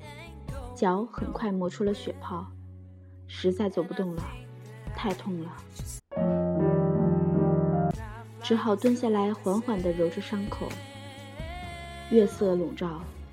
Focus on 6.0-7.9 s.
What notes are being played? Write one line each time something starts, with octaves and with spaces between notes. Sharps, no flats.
C#5
F2 D#5
D#3 G3
F2
D#3 G3
F5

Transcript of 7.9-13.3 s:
只好蹲下来，缓缓地揉着伤口。月色笼罩，